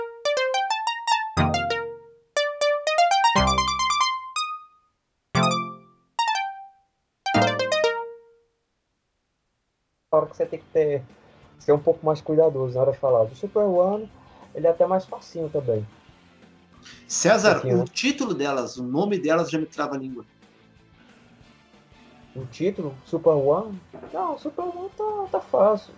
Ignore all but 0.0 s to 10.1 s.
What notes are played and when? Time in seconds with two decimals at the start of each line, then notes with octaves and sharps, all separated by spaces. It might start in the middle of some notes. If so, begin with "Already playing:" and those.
Already playing: A#4
0.25 D5
0.37 C5
0.54 G5
0.70 A5
0.87 A#5
1.07 A#5
1.12 A5
1.37 F2 C3 D#3 A#3 D#6
1.54 F5
1.70 A#4
2.37 D5
2.61 D5
2.87 D#5
2.98 F5
3.11 G5
3.24 A#5
3.35 C2 C3 G3 C6
3.47 D6
3.58 C6
3.68 D6
3.79 C6
3.90 D6
4.01 C6
4.36 D#6
5.35 C3 F3 A3 D6
5.43 D#6
5.51 D6
6.19 A#5
6.28 A5
6.35 G5
7.26 G5
7.34 A2 G3 A#3 D#4 F5
7.42 C5
7.47 D5
7.59 C5
7.72 D#5
7.84 A#4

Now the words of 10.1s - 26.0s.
hora que você tem que ter ser um pouco mais cuidadoso na hora de falar. Do Super One, ele é até mais facinho também. César, pouquinho, o título delas, o nome delas já me trava a língua. O título, Super One, não, Super One tá, tá fácil.